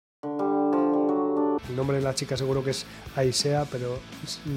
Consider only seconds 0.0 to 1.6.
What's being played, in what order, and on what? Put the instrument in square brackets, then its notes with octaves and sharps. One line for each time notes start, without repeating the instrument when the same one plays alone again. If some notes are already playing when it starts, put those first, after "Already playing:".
[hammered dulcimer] D3
G3
F3
G3
F#3
D4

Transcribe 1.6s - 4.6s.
El nombre de la chica seguro que es Aisea, pero es-